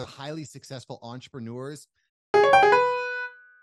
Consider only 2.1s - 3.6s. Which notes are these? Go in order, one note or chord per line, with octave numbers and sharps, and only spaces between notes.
G#4
C#5
G5
G#4
B4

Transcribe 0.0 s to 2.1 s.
the highly successful entrepreneurs